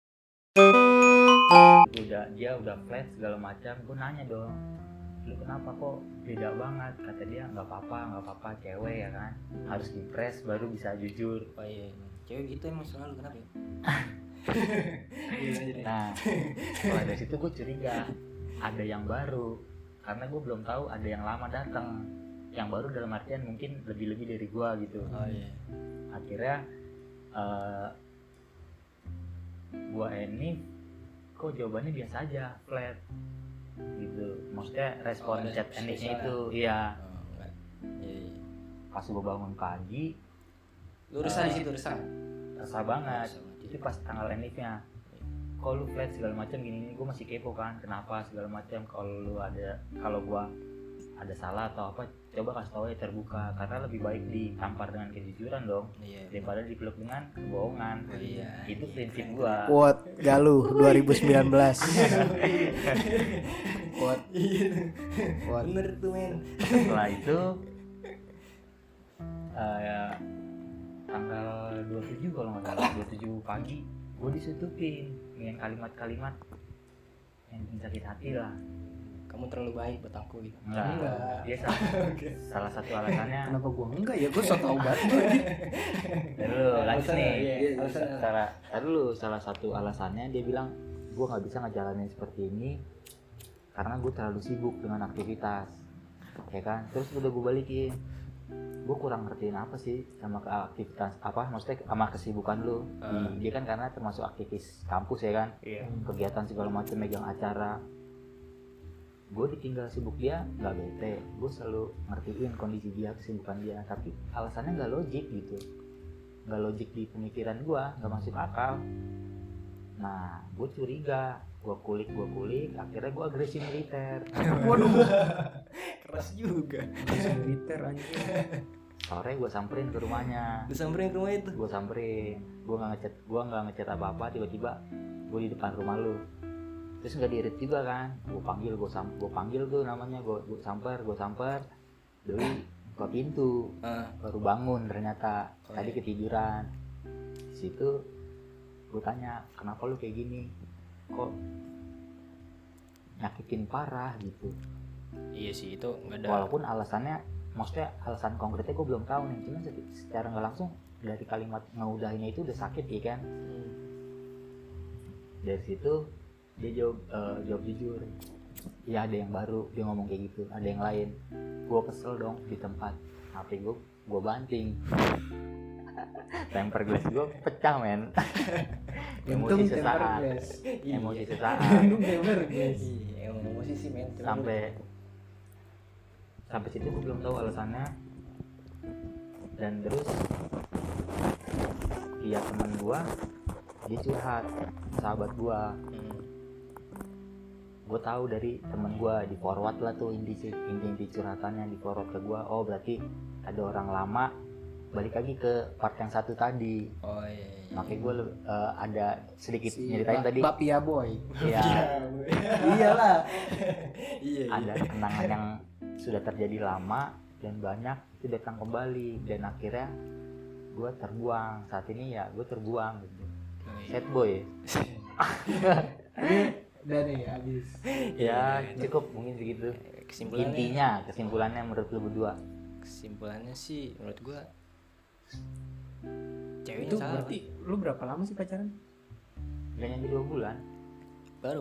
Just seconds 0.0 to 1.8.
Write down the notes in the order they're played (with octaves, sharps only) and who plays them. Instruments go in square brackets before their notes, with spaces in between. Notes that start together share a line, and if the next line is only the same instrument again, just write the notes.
[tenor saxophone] G3 [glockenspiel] D#6 D#7
[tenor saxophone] B3
[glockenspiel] D#7
C6
[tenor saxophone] F3 [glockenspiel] G#5 A5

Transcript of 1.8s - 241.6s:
gue udah dia udah flat segala macam. Gue nanya dong lu kenapa kok beda banget? Kata dia nggak apa-apa nggak apa-apa cewek ya kan? Harus dipres baru bisa jujur. Oh iya iya. cewek gitu emang selalu kenapa ya nah setelah dari situ gue curiga ada yang baru. Karena gue belum tahu ada yang lama datang. Yang baru dalam artian mungkin lebih-lebih dari gue gitu. Oh iya. Akhirnya eh gua ini kok jawabannya biasa aja flat. Gitu. Maksudnya respon Oh, chat endingnya spesial. itu iya. Oh, iya iya. Pas gua bangun pagi lu resah di situ banget Resah banget. Itu pas tanggal endingnya. Kok lu flat segala macam gini gue masih kepo kan kenapa segala macam. Kalau lu ada kalau gua ada salah atau apa coba kasih tahu ya terbuka. Karena lebih baik ditampar dengan kejujuran dong iya daripada dipeluk dengan kebohongan. Oh, iya. itu prinsip gua. Quote Galuh 2019 quote. Quote. Bener tuh men. Setelah itu eh, ya, tanggal 27 kalau nggak salah. 27 pagi gue disutupin dengan kalimat-kalimat yang bikin sakit hati lah. Kamu terlalu baik buat aku gitu. Enggak. Dia salah, salah satu alasannya. Kenapa gua enggak ya? Gua so tau banget. Dulu lanjut nih. iya, salah dulu salah satu alasannya dia bilang gue nggak bisa ngejalanin seperti ini karena gue terlalu sibuk dengan aktivitas. Ya kan? Terus udah gue balikin gue kurang ngertiin apa sih sama aktivitas apa maksudnya sama kesibukan lu? Ah. dia kan karena termasuk aktivis kampus ya kan? Iya. Kegiatan segala macam megang acara. Gue ditinggal sibuk dia nggak bete. Gue selalu ngertiin kondisi dia kesibukan dia. Tapi alasannya nggak logik gitu. Nggak logik di pemikiran gue nggak masuk akal. Nah gue curiga. Gue kulik gue kulik. Akhirnya gue agresi militer. Waduh keras juga. Militer anjir sore gue samperin ke rumahnya. Lu samperin ke rumah itu? Gue samperin. Gue nggak ngechat gue nggak ngechat apa apa tiba-tiba gue di depan rumah lu. Terus nggak diirit juga kan. Gue panggil gue sam gue panggil tuh namanya. Gue gue samper gue samper. Doi ke pintu. Ah, baru bangun ternyata. Oh, tadi iya. ketiduran. Di situ gue tanya kenapa lu kayak gini? Kok nyakitin parah? Gitu iya sih itu nggak ada walaupun alasannya maksudnya alasan konkretnya gue belum tahu nih. Cuman se- secara nggak langsung dari kalimat ngeudahinnya itu udah sakit ya kan? Hmm. dari situ dia jawab eh, jawab jujur. Ya ada yang baru dia ngomong kayak gitu ada yang lain. Gue kesel dong di tempat. HP gue gue banting. Temper glass gue pecah men. Emosi Untung sesaat. emosi sesaat. Untung temper guys. Iya, emosi sih men. Sampai sampai situ gue belum tahu alasannya dan terus dia teman gua dia curhat sahabat gua Hmm. gue tahu dari teman gua di forward lah tuh inti inti inti curhatannya di forward ke gua oh berarti ada orang lama balik lagi ke part yang satu tadi Oh iya. iya. makanya gue ada sedikit Si nyeritain Ba- tadi Bapia boy. ya Iyalah. Iya. ada kenangan yang sudah terjadi lama dan banyak itu datang kembali dan akhirnya gue terbuang saat ini ya gue terbuang gitu Oh, iya. sad boy Ini udah nih habis. ya Iya, iya. cukup mungkin segitu Kesimpulannya intinya kesimpulannya menurut lu berdua kesimpulannya sih menurut gua ceweknya Itu salah. berarti lu berapa lama sih pacaran? gak nyampe dua bulan baru